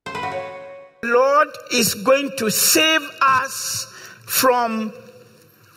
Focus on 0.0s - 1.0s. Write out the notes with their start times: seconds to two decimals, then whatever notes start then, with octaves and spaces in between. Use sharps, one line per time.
0.06 C5
0.15 B4
0.23 F#4
0.31 C#5